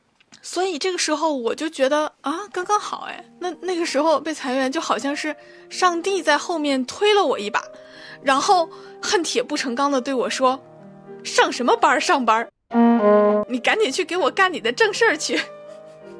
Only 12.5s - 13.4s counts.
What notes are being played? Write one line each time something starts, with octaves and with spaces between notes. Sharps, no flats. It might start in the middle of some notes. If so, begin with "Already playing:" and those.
A#3
G#3